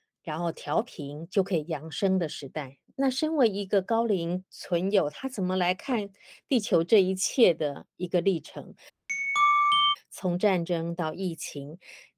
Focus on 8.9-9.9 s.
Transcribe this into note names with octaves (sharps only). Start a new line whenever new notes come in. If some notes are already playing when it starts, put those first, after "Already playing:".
C#7
D6
G7